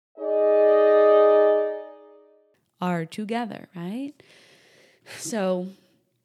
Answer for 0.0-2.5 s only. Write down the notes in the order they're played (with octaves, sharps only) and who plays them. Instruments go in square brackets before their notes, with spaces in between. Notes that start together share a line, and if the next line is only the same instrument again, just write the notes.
[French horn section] D#4 G#4 D5 D#5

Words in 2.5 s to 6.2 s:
are together, right? So,